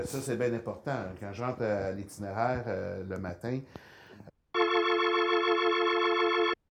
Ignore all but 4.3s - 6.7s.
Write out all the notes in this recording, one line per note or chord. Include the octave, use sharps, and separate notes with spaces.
F4 A4 C#6